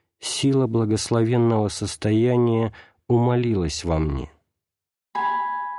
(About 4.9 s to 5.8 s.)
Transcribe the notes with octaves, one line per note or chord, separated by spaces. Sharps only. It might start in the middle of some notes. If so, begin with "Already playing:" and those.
G#5 B5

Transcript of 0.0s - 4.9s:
сила благословенного состояния умолилась во мне.